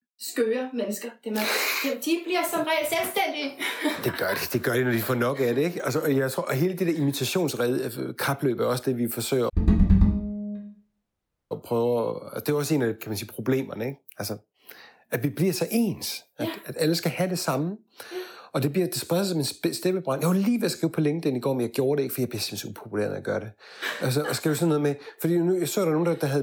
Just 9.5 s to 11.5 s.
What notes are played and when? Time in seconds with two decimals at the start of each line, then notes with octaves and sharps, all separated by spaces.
9.57 A3
9.68 G#3
9.79 G3
9.90 G3
10.01 G#3